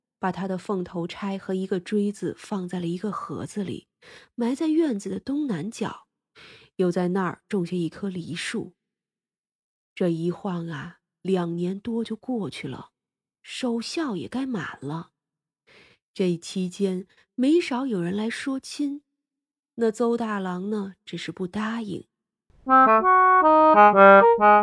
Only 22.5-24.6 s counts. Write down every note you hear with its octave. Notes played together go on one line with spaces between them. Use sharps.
C4
A3
F#4
D#4
G#3
G3
A#4
G#3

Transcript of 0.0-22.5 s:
把他的凤头钗和一个锥子放在了一个盒子里，埋在院子的东南角，又在那儿种下一棵梨树。这一晃啊，两年多就过去了，守孝也该满了。这期间没少有人来说亲，那邹大郎呢，只是不答应。